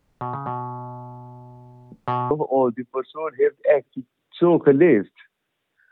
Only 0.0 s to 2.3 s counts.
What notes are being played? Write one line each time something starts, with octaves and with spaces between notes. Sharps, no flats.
B2
C#3
B2
B2